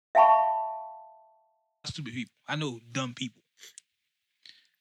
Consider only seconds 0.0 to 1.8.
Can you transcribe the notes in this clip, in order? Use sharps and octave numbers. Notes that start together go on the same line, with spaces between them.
E5 F5 G5 A5 B5 C#6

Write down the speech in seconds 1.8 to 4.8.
of stupid people. I know dumb people.